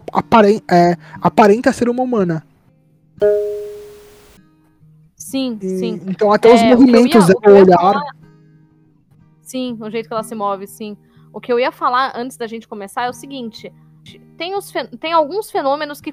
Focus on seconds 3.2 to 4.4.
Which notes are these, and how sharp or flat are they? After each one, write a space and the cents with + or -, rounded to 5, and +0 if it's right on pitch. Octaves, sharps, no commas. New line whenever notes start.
G#4 +0 D#5 +0